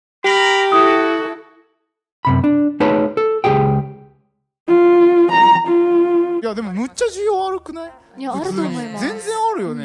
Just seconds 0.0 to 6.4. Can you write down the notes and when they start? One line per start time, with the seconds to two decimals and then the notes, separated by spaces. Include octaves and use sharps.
0.25 G4 A#4 A#5 B5
0.72 E4 F#4 A4 D#6
2.25 F#2 C3 B5
2.44 D4
2.80 A3 D#4 G#4 B4 C#5 A5
3.17 A4
3.44 C#2 E3 G4 G#4 G5
4.68 F4
5.32 A#5
5.68 F4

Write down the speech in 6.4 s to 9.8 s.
いやでもむっちゃ需要悪くない？いや、あると思います。全然あるよね。